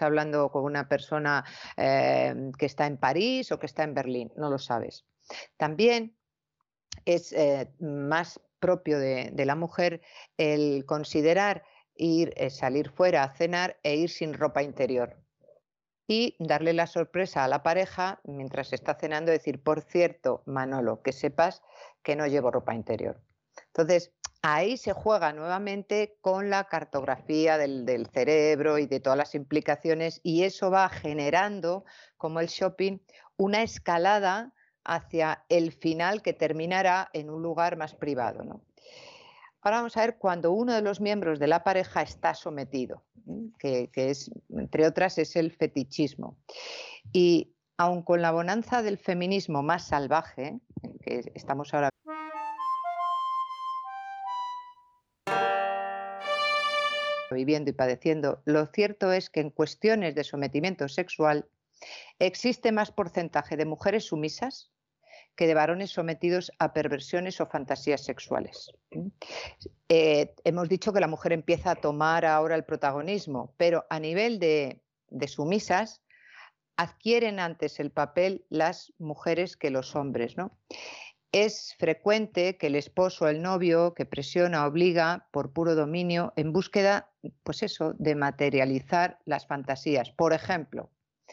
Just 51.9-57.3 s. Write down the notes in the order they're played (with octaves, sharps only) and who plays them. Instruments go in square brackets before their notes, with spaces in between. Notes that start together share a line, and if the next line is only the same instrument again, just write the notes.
[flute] D#4
A5
C6
F5
C6
C6
G5
B5
[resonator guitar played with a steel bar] G3 A#3
[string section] D5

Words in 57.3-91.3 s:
viviendo y padeciendo, lo cierto es que en cuestiones de sometimiento sexual existe más porcentaje de mujeres sumisas que de varones sometidos a perversiones o fantasías sexuales. Eh, hemos dicho que la mujer empieza a tomar ahora el protagonismo, pero a nivel de, de sumisas, adquieren antes el papel las mujeres que los hombres. ¿no? Es frecuente que el esposo o el novio que presiona, obliga por puro dominio en búsqueda, pues eso, de materializar las fantasías. Por ejemplo,